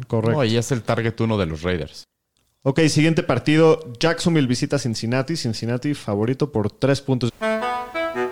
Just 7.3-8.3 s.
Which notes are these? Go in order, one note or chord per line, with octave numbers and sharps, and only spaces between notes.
A3
B3
E4
B2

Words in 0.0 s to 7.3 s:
Correcto. No, y es el target uno de los Raiders. Ok, siguiente partido. Jacksonville visita a Cincinnati. Cincinnati favorito por tres puntos.